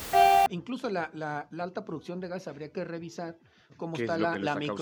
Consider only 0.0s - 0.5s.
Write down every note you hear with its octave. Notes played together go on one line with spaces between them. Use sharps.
G4 F5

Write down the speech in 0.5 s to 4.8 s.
Mm. Incluso la, la, alta producción de gases habría que revisar cómo está la, la,